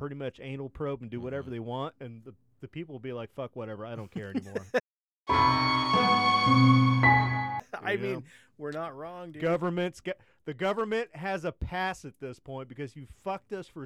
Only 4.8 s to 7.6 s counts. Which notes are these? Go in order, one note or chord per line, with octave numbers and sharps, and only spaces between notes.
B1 C3 B5 C#6
G#2 B3
B2 C4
G#5 B6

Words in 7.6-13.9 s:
I know? mean, we're not wrong, dude. governments get the government has a pass at this point because you fucked us for